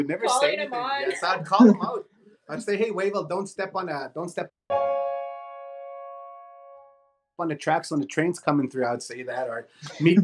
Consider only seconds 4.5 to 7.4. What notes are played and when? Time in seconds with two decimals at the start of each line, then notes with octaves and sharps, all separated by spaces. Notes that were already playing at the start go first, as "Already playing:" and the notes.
4.70 C#5 F5 G#5